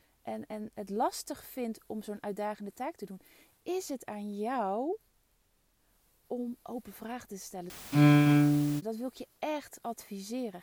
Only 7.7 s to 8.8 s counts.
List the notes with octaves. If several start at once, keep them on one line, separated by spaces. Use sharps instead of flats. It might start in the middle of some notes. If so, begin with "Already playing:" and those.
D3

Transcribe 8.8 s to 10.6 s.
Dat wil ik je echt adviseren.